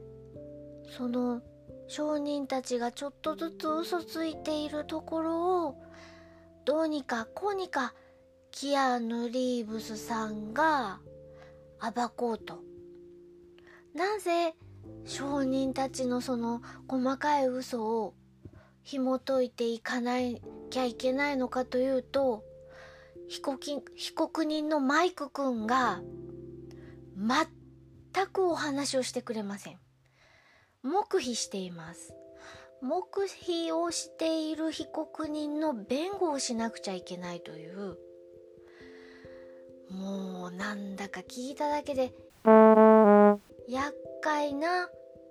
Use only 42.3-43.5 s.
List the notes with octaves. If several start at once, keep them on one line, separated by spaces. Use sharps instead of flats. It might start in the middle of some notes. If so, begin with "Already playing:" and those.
A3
A3
G#3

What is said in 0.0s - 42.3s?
その証人たちがちょっとずつ嘘ついているところを、どうにかこうにかキアヌ・リーブスさんが暴こうと。なぜ証人たちのその細かい嘘を紐解いていかなきゃいけないのかというと、被告被告人のマイク君が全くお話をしてくれません。黙秘しています。黙秘をしている被告人の弁護をしなくちゃいけないというもうなんだか聞いただけで